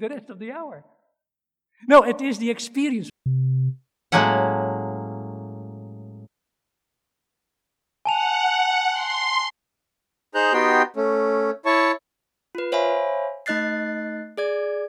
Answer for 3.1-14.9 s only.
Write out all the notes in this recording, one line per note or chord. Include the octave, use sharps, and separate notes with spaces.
C3
A2 F#3 G#3 A#3 C#4 F#5
F#5 G#5 A5 F7
C6
D#4 G#4 C5 A#5 F#6 G6
B3 D#4 F#4 G4 G5 C6
A3 C#4
E4 C#5 A5 C#6
F4 B4
C5 C#5 E5 F5 G#5 B5
A3 D#4 D#5 F#6 A6 C7
G#4 D5 G#6